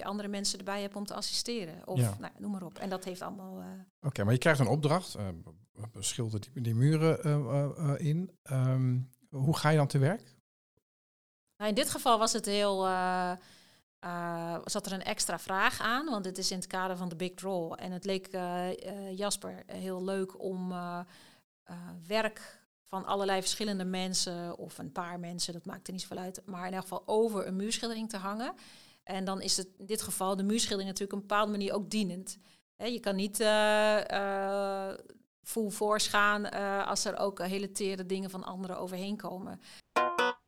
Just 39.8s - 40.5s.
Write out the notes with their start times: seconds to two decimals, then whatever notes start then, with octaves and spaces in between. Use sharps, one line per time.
39.96 B2 F4
40.18 F#3 B3